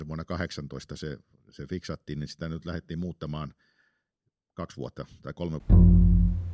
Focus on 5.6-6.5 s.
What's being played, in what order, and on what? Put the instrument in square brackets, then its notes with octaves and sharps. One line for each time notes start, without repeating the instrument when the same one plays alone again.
[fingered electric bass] G1 F2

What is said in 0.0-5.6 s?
se vuonna 18 se, se fiksattiin, niin sitä nyt lähdettiin muuttamaan kaksi vuotta tai kolme